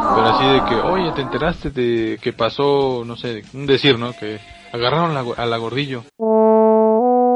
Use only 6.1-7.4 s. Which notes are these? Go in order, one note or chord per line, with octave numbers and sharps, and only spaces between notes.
A3
B3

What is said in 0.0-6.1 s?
pero así de que, oye, te enteraste de que pasó, no sé, un decir, ¿no? Que agarraron la, a la gordillo.